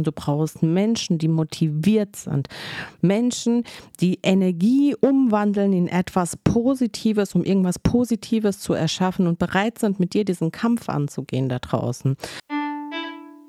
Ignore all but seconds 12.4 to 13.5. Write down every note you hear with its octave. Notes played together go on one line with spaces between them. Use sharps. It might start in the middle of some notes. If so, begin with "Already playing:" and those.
D4
E4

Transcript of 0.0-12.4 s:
Du brauchst Menschen, die motiviert sind. Menschen, die Energie umwandeln in etwas Positives, um irgendwas Positives zu erschaffen und bereit sind, mit dir diesen Kampf anzugehen da draußen.